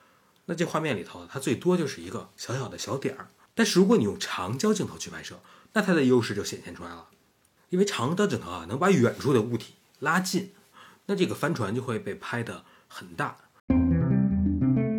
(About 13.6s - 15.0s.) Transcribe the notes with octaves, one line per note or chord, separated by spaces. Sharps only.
E2 C4
E3
C3
G3
E2 G3
D4
C3 C4
A3